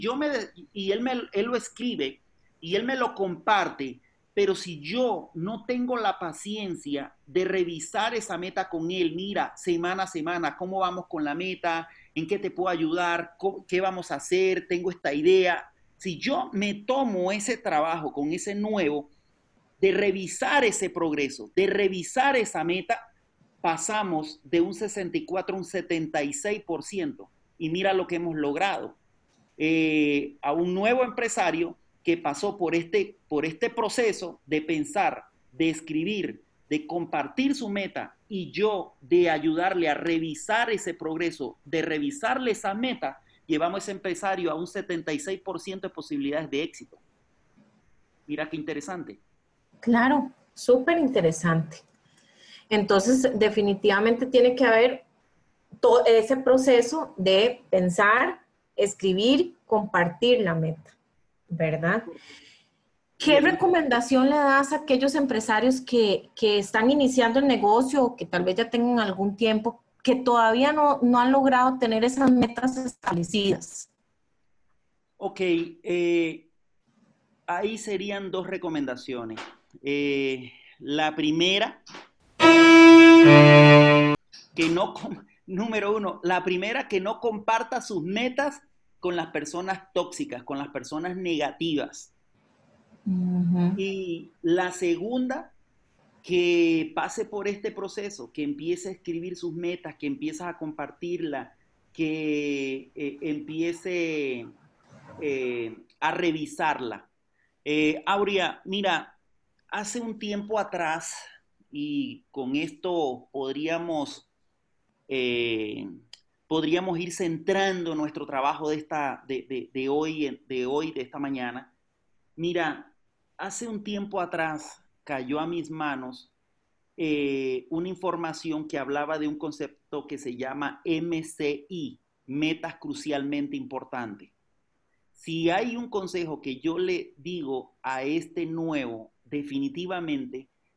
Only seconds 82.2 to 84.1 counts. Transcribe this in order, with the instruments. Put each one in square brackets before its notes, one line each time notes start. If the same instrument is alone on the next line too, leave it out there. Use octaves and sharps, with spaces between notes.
[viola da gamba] E4
D3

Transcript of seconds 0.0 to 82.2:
yo me, y él, me, él lo escribe, y él me lo comparte, pero si yo no tengo la paciencia de revisar esa meta con él, mira, semana a semana, cómo vamos con la meta, en qué te puedo ayudar, qué vamos a hacer, tengo esta idea. Si yo me tomo ese trabajo con ese nuevo, de revisar ese progreso, de revisar esa meta, pasamos de un 64 a un 76%. Y mira lo que hemos logrado. Eh, a un nuevo empresario que pasó por este, por este proceso de pensar, de escribir, de compartir su meta y yo de ayudarle a revisar ese progreso, de revisarle esa meta, llevamos a ese empresario a un 76% de posibilidades de éxito. Mira qué interesante. Claro, súper interesante. Entonces, definitivamente tiene que haber todo ese proceso de pensar, escribir, compartir la meta. ¿verdad? ¿Qué recomendación le das a aquellos empresarios que, están iniciando el negocio o que tal vez ya tengan algún tiempo que todavía no, han logrado tener esas metas establecidas? Ok, eh, ahí serían dos recomendaciones. Eh, la primera,